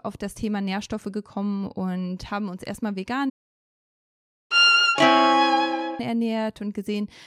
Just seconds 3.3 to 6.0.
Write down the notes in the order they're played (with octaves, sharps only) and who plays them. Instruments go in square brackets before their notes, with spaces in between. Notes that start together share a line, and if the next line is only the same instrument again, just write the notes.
[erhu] F6
[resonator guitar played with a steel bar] C4 E4 C#5 [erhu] G#5